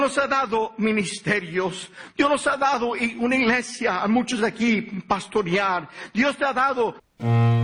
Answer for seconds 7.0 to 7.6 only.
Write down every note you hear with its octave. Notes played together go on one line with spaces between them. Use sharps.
A#2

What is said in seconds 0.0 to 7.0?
nos ha dado ministerios. Dios nos ha dado una iglesia a muchos de aquí pastorear. Dios te ha dado